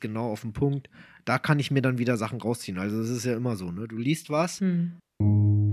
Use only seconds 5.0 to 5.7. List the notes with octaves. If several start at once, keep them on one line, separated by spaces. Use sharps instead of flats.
G#2